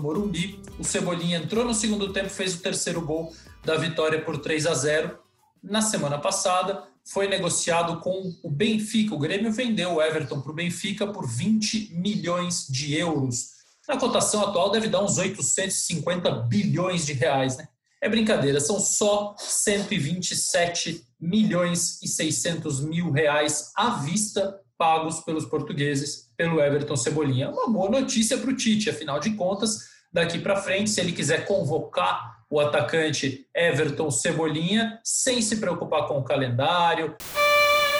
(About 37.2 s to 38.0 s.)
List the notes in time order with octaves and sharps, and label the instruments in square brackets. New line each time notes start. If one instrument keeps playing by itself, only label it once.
[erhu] D5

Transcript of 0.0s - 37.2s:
Morumbi. O Cebolinha entrou no segundo tempo, fez o terceiro gol da vitória por 3 a 0. Na semana passada, foi negociado com o Benfica. O Grêmio vendeu o Everton para o Benfica por 20 milhões de euros na cotação atual deve dar uns 850 bilhões de reais, né? É brincadeira, são só 127 milhões e 600 mil reais à vista pagos pelos portugueses pelo Everton Cebolinha. Uma boa notícia para o Tite, afinal de contas, daqui para frente, se ele quiser convocar o atacante Everton Cebolinha, sem se preocupar com o calendário,